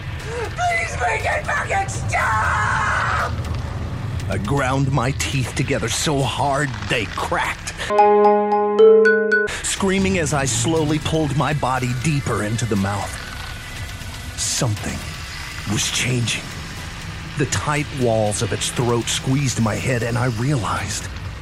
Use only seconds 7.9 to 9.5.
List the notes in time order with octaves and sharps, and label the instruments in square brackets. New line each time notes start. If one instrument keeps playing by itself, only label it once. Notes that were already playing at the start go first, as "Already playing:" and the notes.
Already playing: [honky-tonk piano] G#3
[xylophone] G#5
G#5
G#5
A4
F#6
F#6